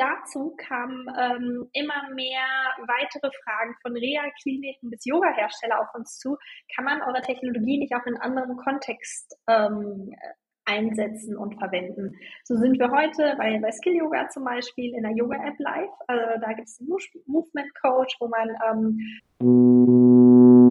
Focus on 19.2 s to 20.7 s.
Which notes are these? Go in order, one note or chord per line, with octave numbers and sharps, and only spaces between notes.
B2
B2